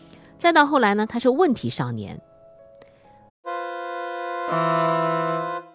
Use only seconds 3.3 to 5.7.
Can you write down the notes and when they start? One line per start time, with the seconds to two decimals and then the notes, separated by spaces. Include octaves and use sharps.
3.46 F4 B4 C5
4.49 E3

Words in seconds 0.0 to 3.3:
再到后来呢，他是问题少年，